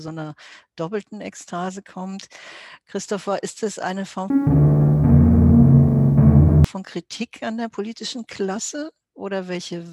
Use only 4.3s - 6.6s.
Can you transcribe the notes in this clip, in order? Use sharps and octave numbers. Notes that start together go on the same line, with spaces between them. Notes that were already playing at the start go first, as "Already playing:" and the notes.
Already playing: C#4
D2 D3
E2 C#3 A#3
C#2 C#3
E2 D3 A3
D3